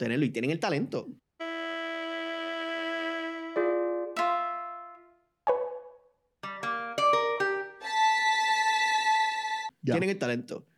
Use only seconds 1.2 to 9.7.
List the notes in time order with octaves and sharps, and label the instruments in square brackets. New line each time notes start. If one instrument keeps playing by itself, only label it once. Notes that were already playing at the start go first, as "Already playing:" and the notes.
[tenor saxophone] E4
[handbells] F4 G#4 D5
[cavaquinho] F4 E5
[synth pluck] B4 C#5 G#5
[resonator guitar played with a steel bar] G3
A#3
D5
A#4
G4
[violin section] A5 B6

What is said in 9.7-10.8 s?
Tienen el talento.